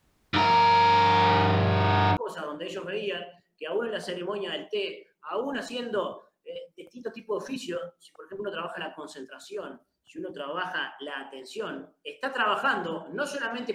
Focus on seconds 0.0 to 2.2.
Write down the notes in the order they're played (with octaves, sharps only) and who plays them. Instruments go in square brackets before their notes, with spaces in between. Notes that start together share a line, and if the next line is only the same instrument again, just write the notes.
[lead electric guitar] G2 A#4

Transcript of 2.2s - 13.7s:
cosas, donde ellos veían que aún en la ceremonia del té, aún haciendo eh, distintos tipos de oficios, si por ejemplo uno trabaja la concentración, si uno trabaja la atención, está trabajando no solamente